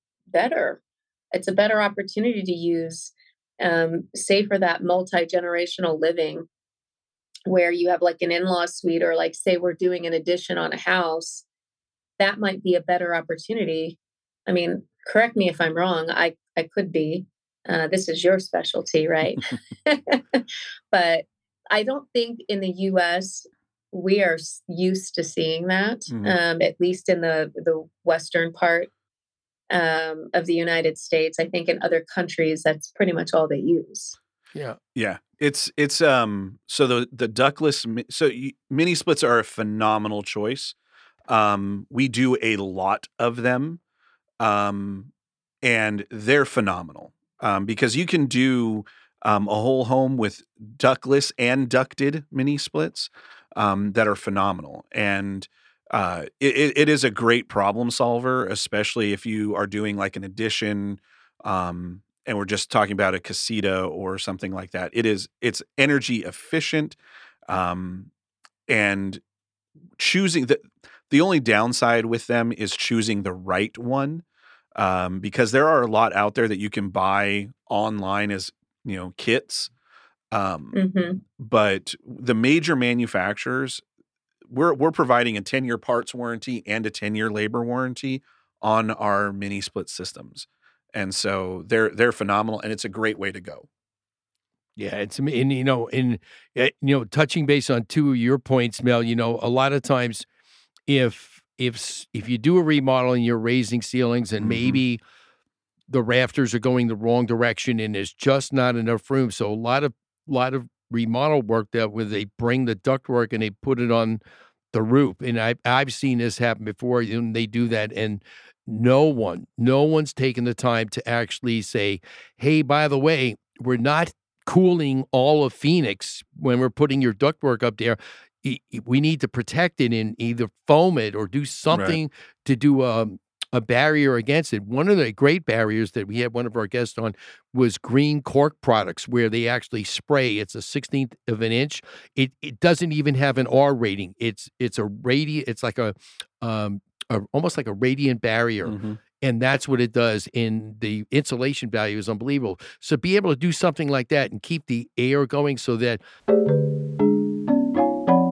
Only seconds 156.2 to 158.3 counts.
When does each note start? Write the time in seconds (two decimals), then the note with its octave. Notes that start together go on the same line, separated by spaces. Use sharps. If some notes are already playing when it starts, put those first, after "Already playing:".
156.28 A3 G4 G#4 C5 D5
156.46 D3 B4
156.99 G#3 D4 G#4
157.48 B3 C#4 D5
157.75 D#4 F4 C#5 F5 G#5
158.07 F3 C4 C#5 D5 F#5 B5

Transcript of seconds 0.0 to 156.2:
better. It's a better opportunity to use um, say for that multi generational living where you have like an in law suite, or like say we're doing an addition on a house, that might be a better opportunity. I mean, correct me if I'm wrong. I I could be. Uh, this is your specialty, right? but I don't think in the U.S. we are used to seeing that. Mm-hmm. Um, at least in the the western part um, of the United States. I think in other countries, that's pretty much all they use. Yeah, yeah. It's it's um so the the ductless so mini splits are a phenomenal choice. Um, we do a lot of them, um, and they're phenomenal um, because you can do um, a whole home with ductless and ducted mini splits um, that are phenomenal and uh, it, it is a great problem solver, especially if you are doing like an addition, um, and we're just talking about a casita or something like that. It is it's energy efficient, um, and choosing the the only downside with them is choosing the right one, um, because there are a lot out there that you can buy online as you know kits. Um, mm-hmm. But the major manufacturers we're we're providing a 10 year parts warranty and a 10 year labor warranty on our mini split systems. And so they're they're phenomenal and it's a great way to go. Yeah, it's and you know, in eh, you know, touching base on two of your points, Mel. You know, a lot of times, if if if you do a remodel and you're raising ceilings and mm-hmm. maybe the rafters are going the wrong direction and there's just not enough room, so a lot of lot of remodel work that where they bring the ductwork and they put it on the roof. And I I've seen this happen before. And they do that, and no one, no one's taken the time to actually say, "Hey, by the way, we're not cooling all of Phoenix when we're putting your ductwork up there." We need to protect it and either foam it or do something right. to do um, a barrier against it. One of the great barriers that we had one of our guests on was green cork products, where they actually spray. It's a sixteenth of an inch. It it doesn't even have an R rating. It's it's a radiant. It's like a um a, almost like a radiant barrier. Mm-hmm. And that's what it does. In the insulation value is unbelievable. So be able to do something like that and keep the air going, so that